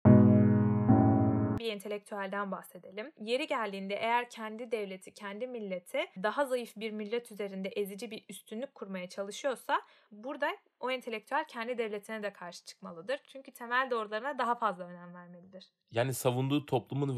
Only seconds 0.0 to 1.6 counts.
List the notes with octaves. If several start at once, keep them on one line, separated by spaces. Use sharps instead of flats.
G#2 B2
F#2 A2